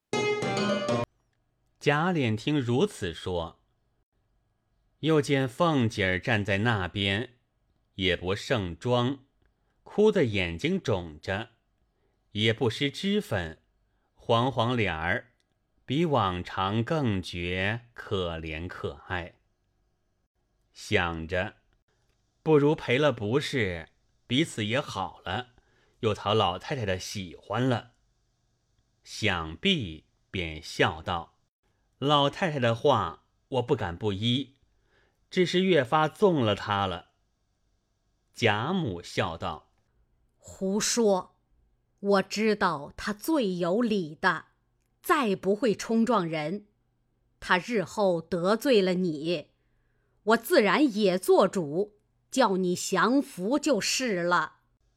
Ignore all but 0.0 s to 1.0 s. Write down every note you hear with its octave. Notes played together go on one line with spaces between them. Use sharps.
G#4
G3
G#3
D5
A#2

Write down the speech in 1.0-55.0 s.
贾琏听如此说，又见凤姐儿站在那边，也不盛装，哭得眼睛肿着，也不施脂粉，黄黄脸儿，比往常更觉可怜可爱。想着，不如赔了不是，彼此也好了，又讨老太太的喜欢了。想必便笑道。老太太的话，我不敢不依，只是越发纵了她了。”贾母笑道：“胡说！我知道他最有理的，再不会冲撞人。他日后得罪了你，我自然也做主，叫你降服就是了。”